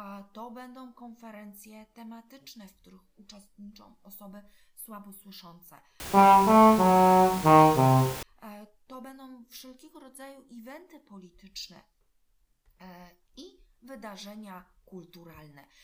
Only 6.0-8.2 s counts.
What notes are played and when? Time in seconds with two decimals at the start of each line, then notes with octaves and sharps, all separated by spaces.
6.14 G3
6.47 A3
6.79 F#3
7.45 D#3
7.77 C3